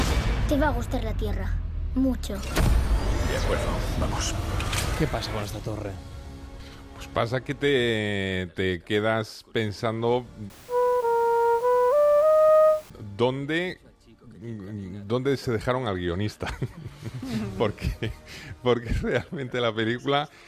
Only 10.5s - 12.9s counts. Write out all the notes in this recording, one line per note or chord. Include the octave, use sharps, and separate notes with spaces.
B4
A#4
B4
D5
D#5